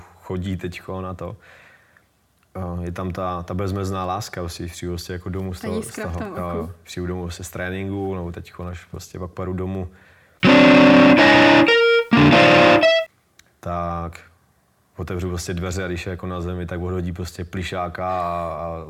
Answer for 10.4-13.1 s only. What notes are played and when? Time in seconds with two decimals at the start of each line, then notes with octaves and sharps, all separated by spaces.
10.45 F#3 C4 D4
11.18 D4 E4 C#5 D#5 G#5
11.68 A#4
12.13 D3 A#3
12.32 D#4 F4 C5 D5 F5
12.83 E5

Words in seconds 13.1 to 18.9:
tak otevřu prostě dveře a když je jako na zemi, tak odhodí prostě plišáka a, a